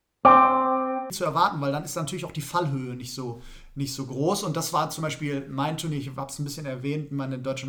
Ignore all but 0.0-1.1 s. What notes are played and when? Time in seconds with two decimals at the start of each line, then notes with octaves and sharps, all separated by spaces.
0.25 C4 D6